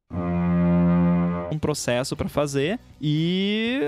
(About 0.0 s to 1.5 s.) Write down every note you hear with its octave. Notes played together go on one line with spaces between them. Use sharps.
F2